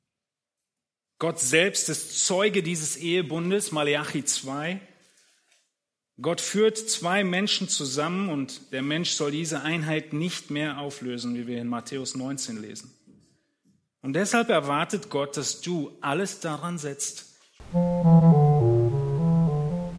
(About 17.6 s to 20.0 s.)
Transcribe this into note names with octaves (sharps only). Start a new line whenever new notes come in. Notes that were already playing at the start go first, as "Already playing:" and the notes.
F3
E3
E3
D3
A#2
C#3
E3
D3
F3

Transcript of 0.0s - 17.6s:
Gott selbst ist Zeuge dieses Ehebundes, Malachi 2. Gott führt zwei Menschen zusammen und der Mensch soll diese Einheit nicht mehr auflösen, wie wir in Matthäus 19 lesen. Und deshalb erwartet Gott, dass du alles daran setzt,